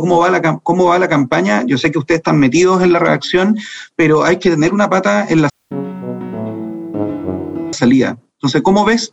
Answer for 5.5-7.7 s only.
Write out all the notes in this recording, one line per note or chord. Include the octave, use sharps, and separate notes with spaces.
C#3 F#3
B2
F#3
A2 E3
G#2 D3
E3
D3
F#2
E3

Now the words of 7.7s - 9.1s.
salida. Entonces, ¿cómo ves